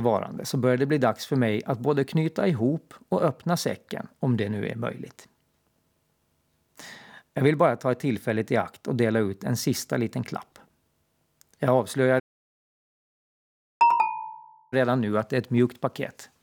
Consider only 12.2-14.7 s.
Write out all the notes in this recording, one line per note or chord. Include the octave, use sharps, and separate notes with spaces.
A#5
B5
A5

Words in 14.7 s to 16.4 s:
redan nu att det är ett mjukt paket.